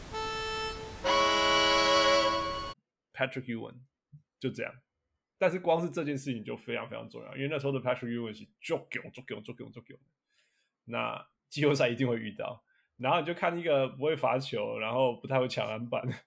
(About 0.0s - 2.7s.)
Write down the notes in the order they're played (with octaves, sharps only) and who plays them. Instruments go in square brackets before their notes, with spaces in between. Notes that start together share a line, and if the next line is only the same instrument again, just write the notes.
[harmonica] A4
[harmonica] G#3 E4 [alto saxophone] C#5 [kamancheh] C#6 F#6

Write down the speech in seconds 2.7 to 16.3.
Patrick Ewing，就这样。但是光是这件事情就非常非常重要，因为那时候的 Patrick Ewing 是足够足够足够足够，那季后赛一定会遇到。然后你就看一个不会罚球，然后不太会抢篮板，